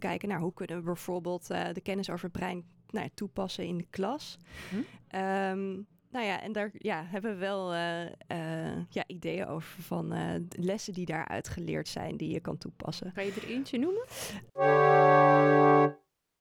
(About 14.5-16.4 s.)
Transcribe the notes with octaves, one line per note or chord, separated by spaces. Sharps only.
D3 G4 C#5